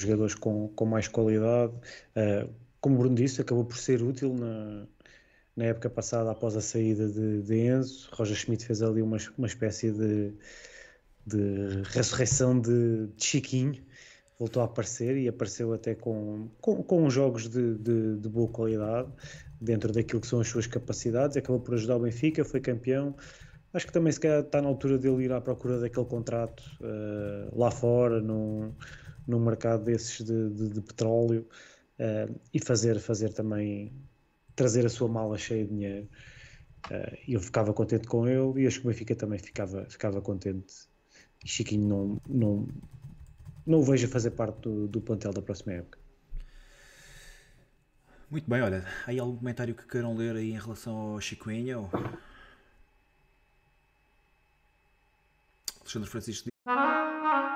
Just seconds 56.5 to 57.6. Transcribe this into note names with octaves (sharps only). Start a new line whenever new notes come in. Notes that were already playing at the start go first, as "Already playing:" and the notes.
B3
C#4
D#4
D#4
C#4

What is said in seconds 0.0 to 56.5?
jogadores com, com mais qualidade. Uh, como Bruno disse, acabou por ser útil na, na época passada após a saída de, de Enzo. Roger Schmidt fez ali uma, uma espécie de de ressurreição de, de Chiquinho, voltou a aparecer e apareceu até com, com, com jogos de, de, de, boa qualidade dentro daquilo que são as suas capacidades. Acabou por ajudar o Benfica, foi campeão. Acho que também se calhar está na altura dele ir à procura daquele contrato uh, lá fora, num, num mercado desses de, de, de petróleo uh, e fazer, fazer também trazer a sua mala cheia de dinheiro. Uh, eu ficava contente com ele e acho que o Benfica também ficava, ficava contente. Chiquinho não, não, não o vejo a fazer parte do, do plantel da próxima época. Muito bem, olha, aí algum comentário que queiram ler aí em relação ao Chiquinho? Alexandre Francisco